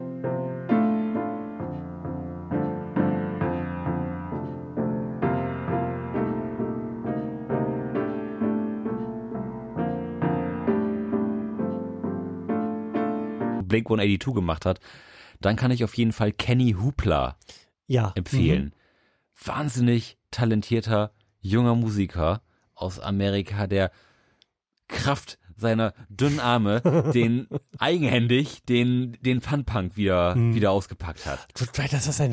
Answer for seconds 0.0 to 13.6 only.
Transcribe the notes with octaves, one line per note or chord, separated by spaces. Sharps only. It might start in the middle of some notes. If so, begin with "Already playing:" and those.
Already playing: C3 F3 C4
C3 F3 C4
A2 A3 D4 F4
A2 A3 D4 F4
F2 D3 F3
F2 D3 F3
G2 D3 F3 A3 D4
G2 D3 F3 A3 D4
F2 D3 F3
F2 D3 F3
D2 C3 F3 A3 D4
D2 C3 F3 A3 D4
F2 C3 G3 A#3 F4
F2 C3 G3 A#3 F4
C2 A#2 A3 D#4 G4
C2 A#2 A3 D#4 G4
D2 C3 G3 A#3 D#4
D2 C3 G3 A#3 D#4
A2 A3 D4 G4
A2 A3 D4 G4
C2 A#2 A3
C2 A#2 A3
F2 D3 F3 A#3
F2 D3 F3 A#3
A2 G3 D4 G4
A2 G3 D4 G4
G2 F3 A3 C4 G4
G2 F3 A3 C4 G4
A2 A3 D4 F4
A2 A3 D4 F4
A#2 G3 A#3 D4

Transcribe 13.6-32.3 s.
Blink-182 gemacht hat, dann kann ich auf jeden Fall Kenny Hoopla Ja. empfehlen. Wahnsinnig talentierter junger Musiker aus Amerika, der Kraft seiner dünnen Arme den eigenhändig den den Fun-Punk wieder wieder ausgepackt hat. Mhm. Das ist ein